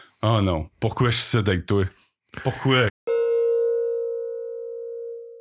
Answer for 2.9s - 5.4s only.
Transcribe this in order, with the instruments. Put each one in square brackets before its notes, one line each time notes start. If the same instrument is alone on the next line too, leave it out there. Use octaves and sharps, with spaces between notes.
[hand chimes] A#4 C5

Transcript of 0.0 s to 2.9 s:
oh non, pourquoi je suis ici avec toi? Pourquoi?